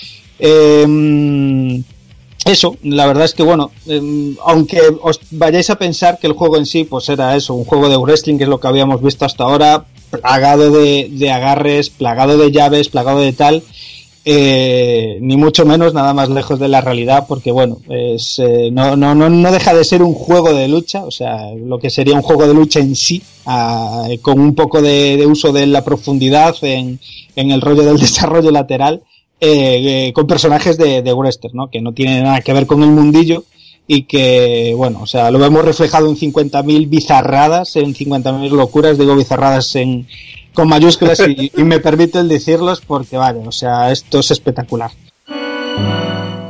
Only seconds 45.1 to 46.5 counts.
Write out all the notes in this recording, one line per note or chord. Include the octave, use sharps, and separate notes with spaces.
B3 C#4 D4 F#6
G#2 E3 F#3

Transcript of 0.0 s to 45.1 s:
Eh, eso, la verdad es que bueno, eh, aunque os vayáis a pensar que el juego en sí pues era eso, un juego de wrestling que es lo que habíamos visto hasta ahora, plagado de, de agarres, plagado de llaves, plagado de tal, eh, ni mucho menos nada más lejos de la realidad porque bueno, es, eh, no, no, no, no deja de ser un juego de lucha, o sea, lo que sería un juego de lucha en sí, ah, con un poco de, uso de la profundidad en, en el rollo del desarrollo lateral eh, eh, con personajes de, de wrestler, ¿no? Que no tiene nada que ver con el mundillo y que, bueno, o sea, lo vemos reflejado en 50.000 bizarradas, en 50.000 locuras, digo bizarradas en, con mayúsculas y, y me permito el decirlos porque, vale, o sea, esto es espectacular.